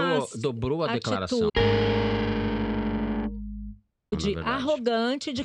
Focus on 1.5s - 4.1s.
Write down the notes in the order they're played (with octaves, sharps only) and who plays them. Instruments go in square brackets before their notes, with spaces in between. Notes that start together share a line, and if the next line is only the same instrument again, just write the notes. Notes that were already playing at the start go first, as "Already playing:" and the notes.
[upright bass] G#1 G#3 [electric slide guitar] A3 D4 G#4 [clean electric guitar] A#4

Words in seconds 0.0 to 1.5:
uma dobrou a declaração.